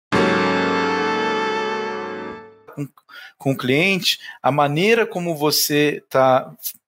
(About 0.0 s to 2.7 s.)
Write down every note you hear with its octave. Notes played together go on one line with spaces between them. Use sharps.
G#2 C#3 F#3 G3 A#3 C#4 A4